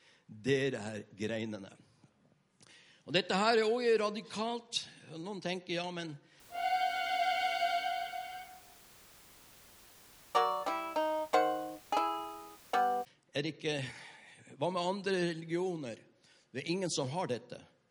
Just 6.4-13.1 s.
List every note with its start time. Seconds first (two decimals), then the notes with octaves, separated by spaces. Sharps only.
6.55 F5 F#5 G6
10.35 F#3 F#4 A#4 D5
10.66 G3 E4
10.96 D#4
11.33 D#3 C5 F#5
11.92 E4 G#4
12.73 G3 B3 F#5